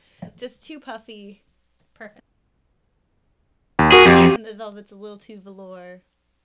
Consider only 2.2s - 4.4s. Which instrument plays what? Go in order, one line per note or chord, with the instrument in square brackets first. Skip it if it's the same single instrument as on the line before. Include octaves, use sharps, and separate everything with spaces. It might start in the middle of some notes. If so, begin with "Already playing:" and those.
[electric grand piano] D#2
[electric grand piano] F#4 A#4 [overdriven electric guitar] G#4
[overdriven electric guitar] F2 [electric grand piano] G4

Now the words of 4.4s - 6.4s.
and the velvet's a little too velour.